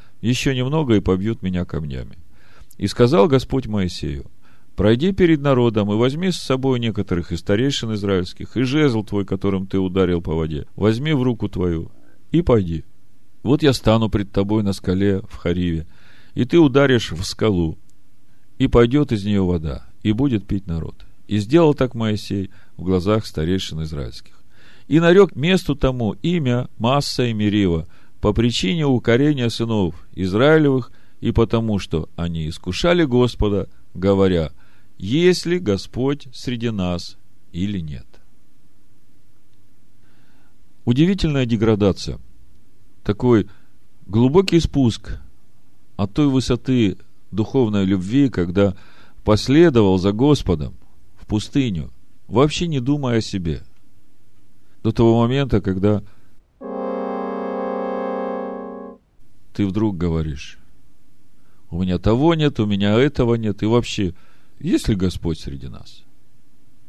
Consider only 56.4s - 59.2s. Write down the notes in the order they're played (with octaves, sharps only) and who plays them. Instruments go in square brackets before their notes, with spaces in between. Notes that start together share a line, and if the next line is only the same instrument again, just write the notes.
[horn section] G3 A#3 C4 G#4 C5 C#5